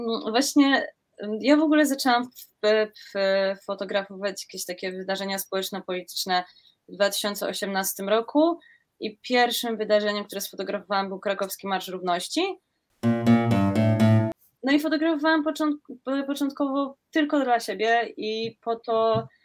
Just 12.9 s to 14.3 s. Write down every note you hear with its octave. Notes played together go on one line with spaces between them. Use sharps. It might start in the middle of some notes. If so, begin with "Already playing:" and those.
A#2
A#2
G2
A2
A2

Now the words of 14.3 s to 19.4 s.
No i fotografowałam początkowo tylko dla siebie i po to,